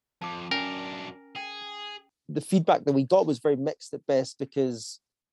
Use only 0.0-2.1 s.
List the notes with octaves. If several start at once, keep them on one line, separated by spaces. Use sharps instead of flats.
F2 A5 D6
F#2 C#4 D4 A#4 G5 G#5
G#4 G5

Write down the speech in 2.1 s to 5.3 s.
the feedback that we got was very mixed at best because